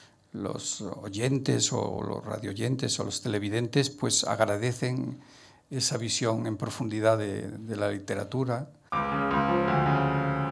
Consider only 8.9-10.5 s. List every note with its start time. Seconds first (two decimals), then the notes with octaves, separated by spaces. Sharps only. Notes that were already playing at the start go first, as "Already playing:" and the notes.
8.92 C#2 D6
9.12 C#3
9.31 C#2
9.48 F3
9.68 D2
9.86 C#3